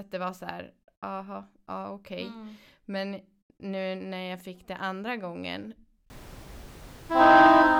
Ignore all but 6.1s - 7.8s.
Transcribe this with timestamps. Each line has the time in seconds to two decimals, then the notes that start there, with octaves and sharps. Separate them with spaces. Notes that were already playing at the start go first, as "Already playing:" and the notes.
7.10 E4
7.14 C4
7.19 D#4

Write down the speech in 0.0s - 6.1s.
Att det var så här, aha, ja okej. Mm. Men nu när jag fick det andra gången